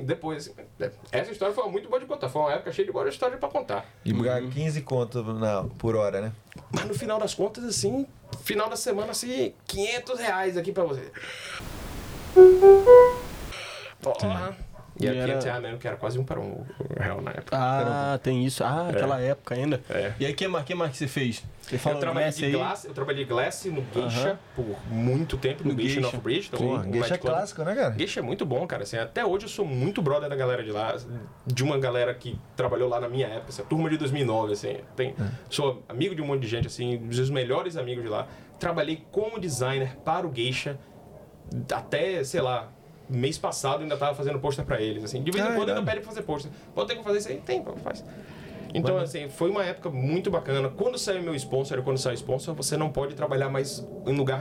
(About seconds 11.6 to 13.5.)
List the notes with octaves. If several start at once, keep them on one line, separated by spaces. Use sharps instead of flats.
F#4
G4
B4